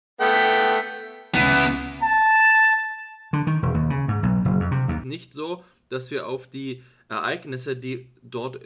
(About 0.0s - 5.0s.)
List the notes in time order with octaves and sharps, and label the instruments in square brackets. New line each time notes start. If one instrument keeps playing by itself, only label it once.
[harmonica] A3 B3 G5
[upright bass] C#2 C#3 [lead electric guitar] B3 E4
[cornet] A5
[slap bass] D3
D#3
E1
D#2
C#3
G#2
B1
F#1
F2
C3
D#2